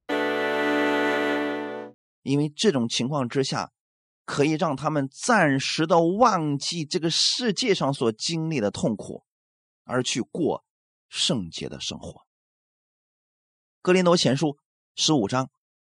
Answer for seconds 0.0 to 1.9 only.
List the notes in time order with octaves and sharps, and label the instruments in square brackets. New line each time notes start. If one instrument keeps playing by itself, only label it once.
[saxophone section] B2 A3 B3 D4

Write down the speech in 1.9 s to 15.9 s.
因为这种情况之下，可以让他们暂时的忘记这个世界上所经历的痛苦，而去过圣洁的生活。格林多前书十五章